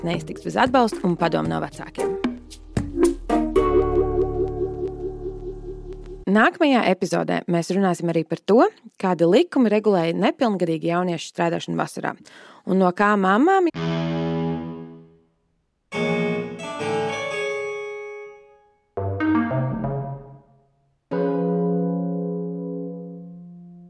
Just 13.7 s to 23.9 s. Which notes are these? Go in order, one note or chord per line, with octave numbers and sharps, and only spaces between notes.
E2
A#1 E2 G#3 C#5
D4 E5
A2 D3 E3 G5
C#5 D5
G#4 C#5
G2
D#4
A#3
C3
F1
C#3
F3 C#4 G#4 B4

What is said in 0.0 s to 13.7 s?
neiztiks bez atbalsta un padomu no vecākiem. Nākamajā epizodē mēs runāsim arī par to, kāda likuma regulēja nepilngadīgi jauniešu strādāšanu vasarā, un no kā mamām